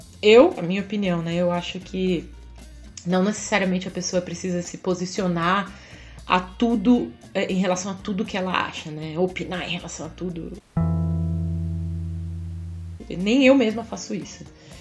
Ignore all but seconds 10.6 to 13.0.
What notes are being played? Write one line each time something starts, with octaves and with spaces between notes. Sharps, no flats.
F2 E3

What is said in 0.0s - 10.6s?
eu, a minha opinião, né, eu acho que não necessariamente a pessoa precisa se posicionar a tudo, em relação a tudo que ela acha, né, opinar em relação a tudo.